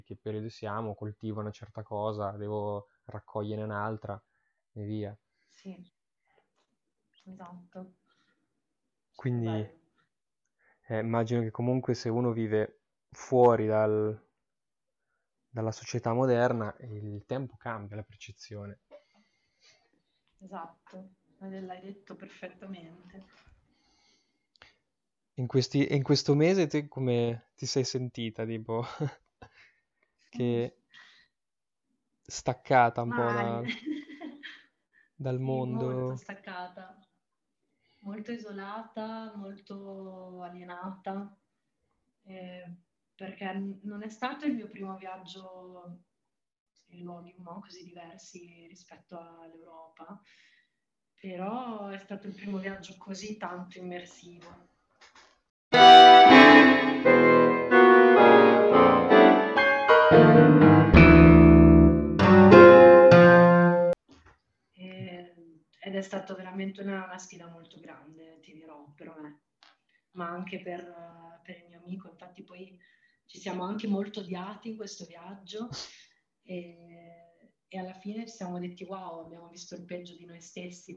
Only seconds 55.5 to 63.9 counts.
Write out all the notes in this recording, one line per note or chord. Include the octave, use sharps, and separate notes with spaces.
B3 E4 G4 F#5
D3 C4 E4 G#4 C#6
E2 B2 G#3 B4 C5
A#3 B3 F4 F#4
A#2 C#3 G#3 D4 G4 G#4
F2 A#2 D3 B3 C4
G3 A3 B3 C#4 D4 E4
C#5 G#5 G6 C7
A#4 D#5 B5 C#6 F6 F#6
D#3 F3 A3 A#3
D3 D#3 B3
G#2 D#3 E3
D2 E3
G2 F#3
C4 F4 G#4
F3